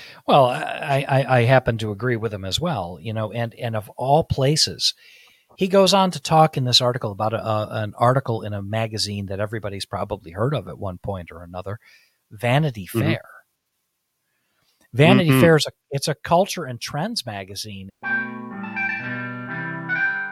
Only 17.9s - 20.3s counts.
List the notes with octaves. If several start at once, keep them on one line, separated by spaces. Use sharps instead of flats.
B2 A3 G5
A2 G3
A5
G5
A5
B2 G3
C3 E3 G3
F#5
D3 G3 G5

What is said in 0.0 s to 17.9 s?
well I, I, I happen to agree with him as well. You know, and and of all places, he goes on to talk in this article about a, a, an article in a magazine that everybody's probably heard of at one point or another, Vanity Mhm. Fair. Vanity Mhm. Fair is a it's a culture and trends magazine.